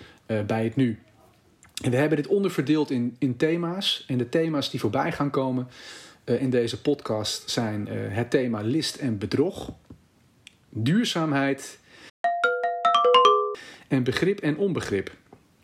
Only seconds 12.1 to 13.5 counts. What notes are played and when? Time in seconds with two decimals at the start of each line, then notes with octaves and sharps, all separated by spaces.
12.24 F5
12.44 B4 F6
12.64 F5
12.85 F5 E6
12.95 D6
13.05 B4
13.14 C6
13.25 G#4 D6